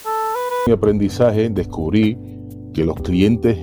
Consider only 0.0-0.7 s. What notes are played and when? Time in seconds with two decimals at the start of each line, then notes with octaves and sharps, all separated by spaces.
0.06 A4
0.35 B4
0.51 B4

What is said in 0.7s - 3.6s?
y aprendizaje descubrí que los clientes